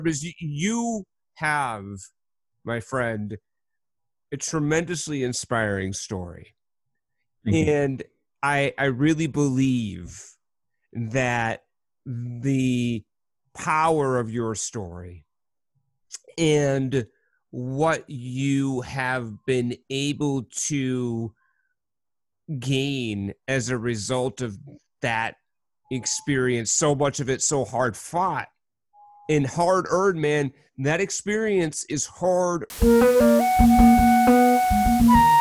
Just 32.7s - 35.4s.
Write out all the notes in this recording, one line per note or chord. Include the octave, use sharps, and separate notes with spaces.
A#3 A#4
B3 B4
B4
A#3 D5
F#5
A#3
F#5
A#3
A#3
B3
G#3
A#3
A#3
B5
D#3 A#5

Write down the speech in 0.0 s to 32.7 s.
because you have, my friend, a tremendously inspiring story. And I I really believe that the power of your story and what you have been able to gain as a result of that experience so much of it so hard fought and hard earned, man, that experience is hard